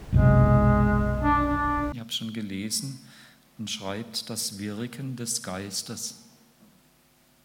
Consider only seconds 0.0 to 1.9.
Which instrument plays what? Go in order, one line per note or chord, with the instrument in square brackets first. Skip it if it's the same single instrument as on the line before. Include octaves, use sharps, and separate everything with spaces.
[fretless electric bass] F#1 B1 C3 [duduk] G#3
[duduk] D4
D4